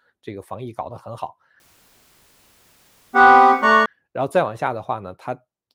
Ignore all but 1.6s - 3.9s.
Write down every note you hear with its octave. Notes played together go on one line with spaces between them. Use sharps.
B3 C4 G4 B4 F#5
A3 D5 A#5 C#6 F#6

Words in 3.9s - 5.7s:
然后再往下的话呢，他